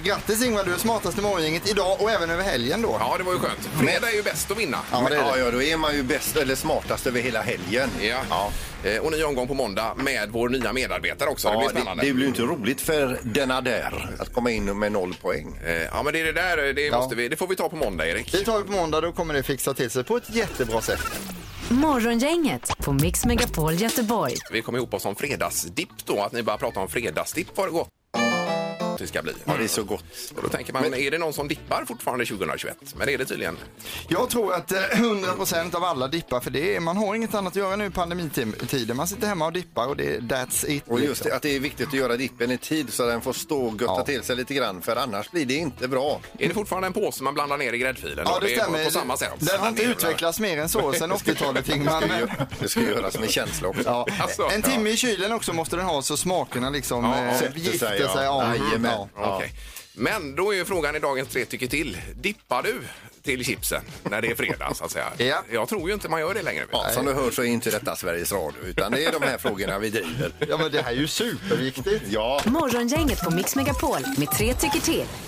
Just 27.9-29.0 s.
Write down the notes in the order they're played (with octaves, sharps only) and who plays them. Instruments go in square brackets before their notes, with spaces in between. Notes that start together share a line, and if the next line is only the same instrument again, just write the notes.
[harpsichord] G2 A#2 [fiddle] D5
[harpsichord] D3 F3
[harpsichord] E3 G3 [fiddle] E5
[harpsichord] F3 A3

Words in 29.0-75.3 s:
det ska bli. Ja, det är så gott. Och då tänker man, är det någon som dippar fortfarande 2021? Men det är det tydligen. Jag tror att eh, 100% av alla dippar, för det är, man har inget annat att göra nu i pandemitiden. Man sitter hemma och dippar och det, that's it. Och just liksom. det, att det är viktigt att göra dippen i tid så den får stå och götta Ja. till sig lite grann för annars blir det inte bra. Är det fortfarande en påse man blandar ner i gräddfilen? Ja, det är stämmer. På, på samma sätt? Den har inte utvecklats mer än så sedan 80-talet, Ingmar. Det ska, göras med känsla också. Ja. Alltså, en timme i kylen också måste den ha så smakerna liksom Ja, sätter gifter sig, sig. ja. Ja. Jajamän. Ja. Ja, Okej. Men då är ju frågan i dagens tre tycker till. Dippar du till chipsen när det är fredag så att säga? Ja. Jag tror ju inte man gör det längre. Ja, som du hör så är inte detta Sveriges Radio utan det är de här frågorna vi driver. ja, men det här är ju superviktigt. Ja, Morgongänget på Mix Megapol med tre tycker till.